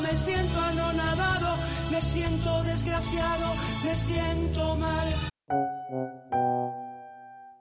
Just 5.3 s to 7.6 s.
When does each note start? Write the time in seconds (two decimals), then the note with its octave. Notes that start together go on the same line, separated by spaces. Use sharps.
5.50 C#3 F#5
5.91 C3
6.32 B2 G5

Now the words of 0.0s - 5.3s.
Me siento anonadado, me siento desgraciado, me siento mal